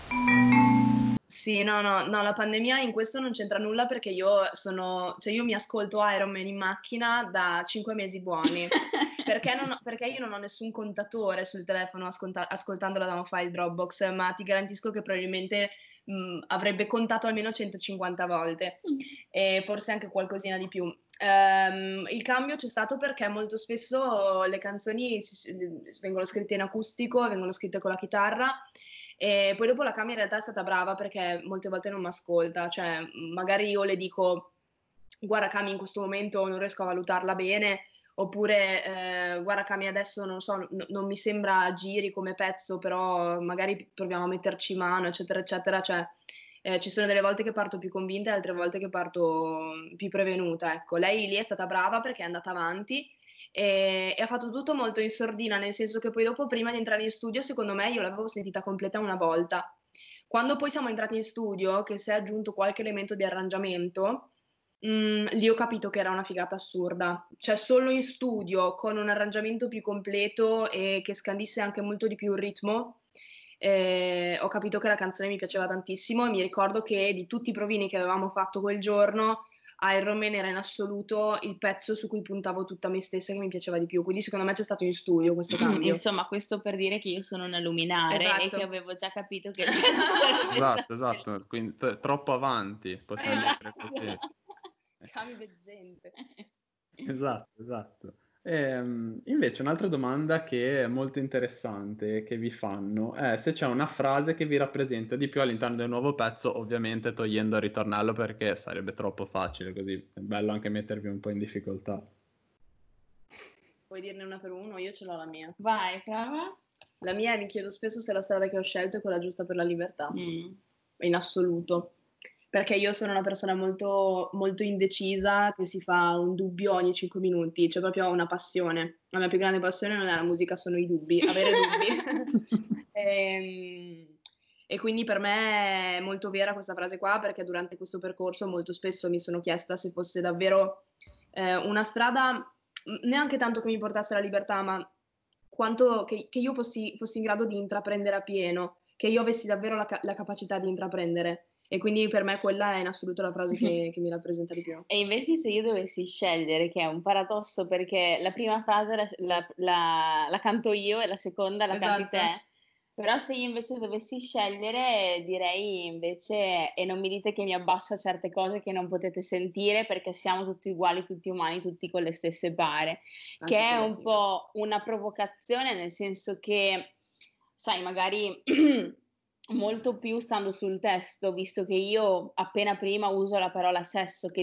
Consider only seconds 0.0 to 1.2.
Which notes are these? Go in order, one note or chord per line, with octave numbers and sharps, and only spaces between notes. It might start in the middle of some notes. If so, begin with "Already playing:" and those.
B3
B2 G3 B3
A3 C#4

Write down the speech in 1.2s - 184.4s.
Sì, no, no, no, la pandemia in questo non c'entra nulla perché io sono, cioè io mi ascolto Iron Man in macchina da cinque mesi buoni, perché, non, perché io non ho nessun contatore sul telefono ascolta, ascoltandola da un file Dropbox, ma ti garantisco che probabilmente mh, avrebbe contato almeno 150 volte. E forse anche qualcosina di più. Um, il cambio c'è stato perché molto spesso le canzoni vengono scritte in acustico, vengono scritte con la chitarra e poi dopo la Cami in realtà è stata brava perché molte volte non mi ascolta, cioè magari io le dico guarda Cami in questo momento non riesco a valutarla bene, oppure eh, guarda Cami adesso non so, n- non mi sembra giri come pezzo, però magari proviamo a metterci mano, eccetera, eccetera, cioè eh, ci sono delle volte che parto più convinta e altre volte che parto più prevenuta, ecco. Lei lì è stata brava perché è andata avanti e, e, ha fatto tutto molto in sordina, nel senso che poi dopo, prima di entrare in studio, secondo me io l'avevo sentita completa una volta. Quando poi siamo entrati in studio, che si è aggiunto qualche elemento di arrangiamento, mh, mm, lì ho capito che era una figata assurda. Cioè, solo in studio, con un arrangiamento più completo e che scandisse anche molto di più il ritmo, eh, ho capito che la canzone mi piaceva tantissimo e mi ricordo che di tutti i provini che avevamo fatto quel giorno, Iron Man era in assoluto il pezzo su cui puntavo tutta me stessa che mi piaceva di più. Quindi secondo me c'è stato in studio questo cambio. Insomma, questo per dire che io sono una luminare esatto. e che avevo già capito che... esatto, esatto, quindi t- troppo avanti, possiamo dire così. Cambio gente. Esatto, esatto. Ehm, invece un'altra domanda che è molto interessante che vi fanno è se c'è una frase che vi rappresenta di più all'interno del nuovo pezzo, ovviamente togliendo il ritornello perché sarebbe troppo facile, così è bello anche mettervi un po' in difficoltà. Puoi dirne una per uno? Io ce l'ho la mia. Vai, prova. La mia è mi chiedo spesso se la strada che ho scelto è quella giusta per la libertà. Mm. In assoluto perché io sono una persona molto, molto indecisa che si fa un dubbio ogni 5 minuti, cioè proprio una passione. La mia più grande passione non è la musica, sono i dubbi, avere dubbi. e, ehm, e, quindi per me è molto vera questa frase qua perché durante questo percorso molto spesso mi sono chiesta se fosse davvero eh, una strada neanche tanto che mi portasse alla libertà, ma quanto che, che io fossi, fossi, in grado di intraprendere a pieno, che io avessi davvero la, la capacità di intraprendere. E quindi per me quella è in assoluto la frase che, che, mi rappresenta di più. E invece se io dovessi scegliere, che è un paradosso perché la prima frase la, la, la, la canto io e la seconda la esatto. canti te, però se io invece dovessi scegliere direi invece, e non mi dite che mi abbasso a certe cose che non potete sentire perché siamo tutti uguali, tutti umani, tutti con le stesse pare, Anche che è un po' una provocazione nel senso che, sai, magari... molto più stando sul testo, visto che io appena prima uso la parola sesso che